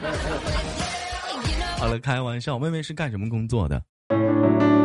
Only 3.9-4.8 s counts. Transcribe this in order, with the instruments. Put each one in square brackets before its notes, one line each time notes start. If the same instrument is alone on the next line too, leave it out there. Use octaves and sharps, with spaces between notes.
[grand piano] A2 C#4
D4
F#3 E4
D4